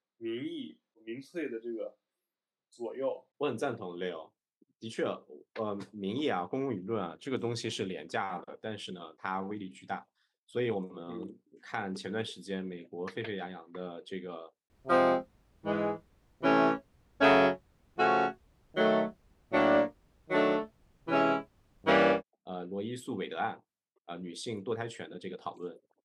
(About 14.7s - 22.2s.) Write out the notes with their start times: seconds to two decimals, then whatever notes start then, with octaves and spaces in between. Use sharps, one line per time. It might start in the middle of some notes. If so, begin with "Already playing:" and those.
14.86 C3 F3 G#3 C4
15.64 G#2 E3 G#3
16.42 C3 E3 A3 C#4
17.20 F#2 C#3 F#3 A3 C#4
17.97 C#3 F3 A3 C#4 F#4
18.76 D#3 F#3 A3
19.52 A2 F#3 A#3 D4
20.30 D#3 F#3 A3 D4
21.08 C3 E3 G#3 C#4 E4
21.85 G2 E3 G3 A#3 C#4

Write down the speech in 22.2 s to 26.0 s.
呃罗伊诉韦德案啊，女性堕胎权的这个讨论。